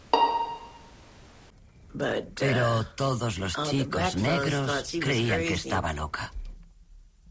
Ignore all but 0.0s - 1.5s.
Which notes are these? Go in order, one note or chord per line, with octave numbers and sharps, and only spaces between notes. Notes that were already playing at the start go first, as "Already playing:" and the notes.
A#5